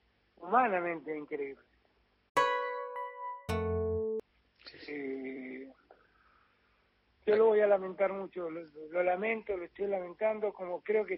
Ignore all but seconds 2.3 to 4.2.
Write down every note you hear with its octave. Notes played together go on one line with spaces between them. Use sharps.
B4 C#5 B6
B5
F2 A3 F#5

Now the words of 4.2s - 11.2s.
Eh, yo lo voy a lamentar mucho, lo, lo lamento, lo estoy lamentando, como creo que